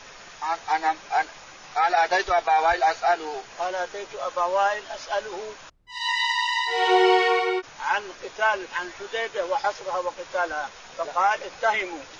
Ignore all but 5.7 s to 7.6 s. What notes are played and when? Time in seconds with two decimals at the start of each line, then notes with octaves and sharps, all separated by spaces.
5.86 A#5 B5
6.64 F#4 A#4 F#5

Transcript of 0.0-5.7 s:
عن عن, عن قال أتيت أبا وائل أسأله. قال أتيت أبا وائل أسأله